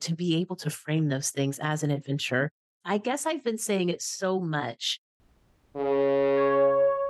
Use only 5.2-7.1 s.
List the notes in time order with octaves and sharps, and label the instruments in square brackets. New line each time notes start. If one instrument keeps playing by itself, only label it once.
[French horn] C#3
[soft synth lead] C#5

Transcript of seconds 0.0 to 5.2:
to be able to frame those things as an adventure, I guess I've been saying it so much